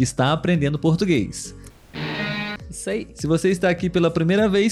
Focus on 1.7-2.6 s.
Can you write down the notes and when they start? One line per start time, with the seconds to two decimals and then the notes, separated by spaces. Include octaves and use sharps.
1.95 D#2 D3
2.14 G#3 D#5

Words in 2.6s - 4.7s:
Isso aí. Se você está aqui pela primeira vez,